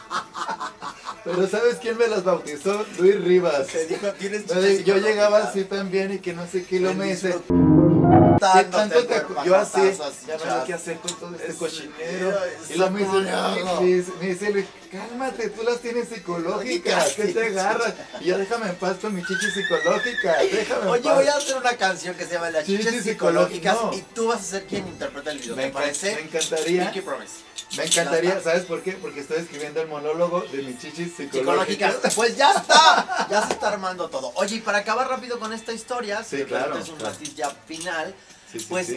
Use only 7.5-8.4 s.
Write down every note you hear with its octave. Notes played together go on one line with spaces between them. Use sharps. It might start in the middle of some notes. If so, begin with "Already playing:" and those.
Already playing: F2
D#3
F3
F1
F5
A#1 D#5 F#5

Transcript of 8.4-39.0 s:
¿Qué tanto te Yo así, ya no sé qué hacer con todo este Es- cochinero. Y sacudido. me dice, me dice Luis, cálmate, tú las tienes psicológicas, ¿qué te agarras? Y ya déjame en paz con mis chichis psicológicas, déjame en Oye, paz. voy a hacer una canción que se llama Las Chichis psicológicas y tú vas a ser quien interpreta el video. Me ¿Te encan- parece? me encantaría. Pinky Promise. Me encantaría, ¿sabes por qué? Porque estoy escribiendo el monólogo de mis chichis Psicológicas. psicológicas. Pues ya está. Ya se está armando todo. Oye, y para acabar rápido con esta historia, Sí, si claro, permites un claro. ya final, Sí, sí, pues sí.